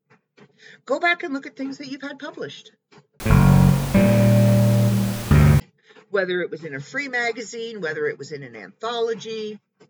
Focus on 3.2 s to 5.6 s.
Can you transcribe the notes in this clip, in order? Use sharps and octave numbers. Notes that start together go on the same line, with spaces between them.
F#1 A2
A#2 G3
D2 G2 C3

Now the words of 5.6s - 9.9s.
Whether it was in a free magazine, whether it was in an anthology,